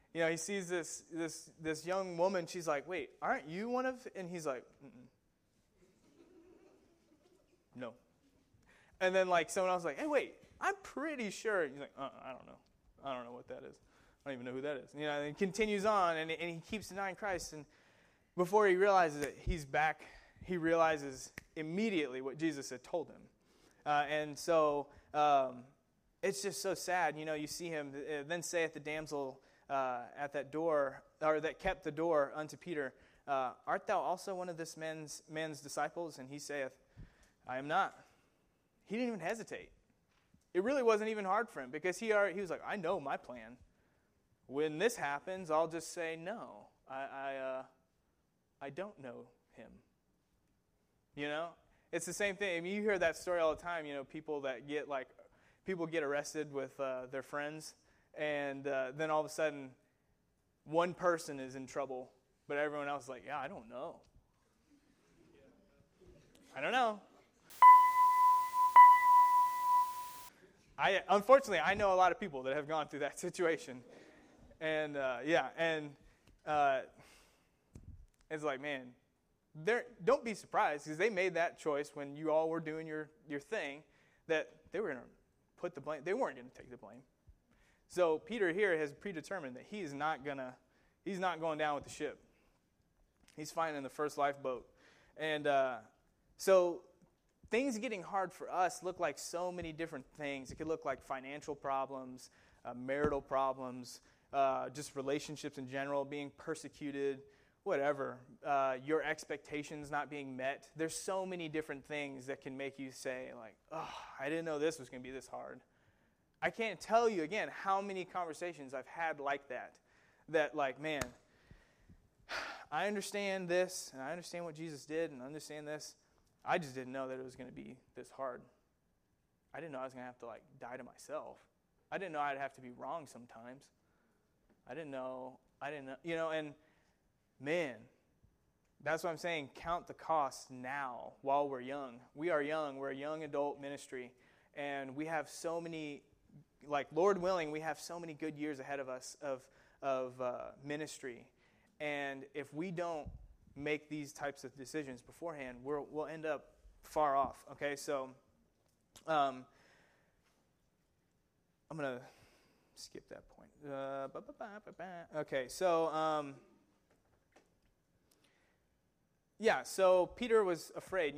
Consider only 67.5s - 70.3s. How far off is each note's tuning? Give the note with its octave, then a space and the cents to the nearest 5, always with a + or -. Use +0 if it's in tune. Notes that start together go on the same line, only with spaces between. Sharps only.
B5 +20
B5 +5